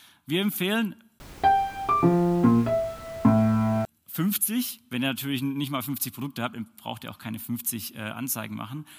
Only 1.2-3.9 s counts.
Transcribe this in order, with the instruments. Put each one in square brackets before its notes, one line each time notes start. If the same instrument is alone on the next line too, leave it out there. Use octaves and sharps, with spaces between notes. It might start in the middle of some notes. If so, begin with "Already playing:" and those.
[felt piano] G5
D6
F3
A#2
E5
A2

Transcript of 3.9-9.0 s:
50, wenn ihr natürlich nicht mal 50 Produkte habt, braucht ihr auch keine 50 äh, Anzeigen machen.